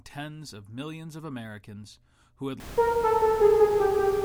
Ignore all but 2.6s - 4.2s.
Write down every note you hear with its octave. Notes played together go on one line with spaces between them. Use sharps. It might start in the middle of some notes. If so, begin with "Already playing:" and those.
A#4
A4
A4
G#4
G#4
G4
G4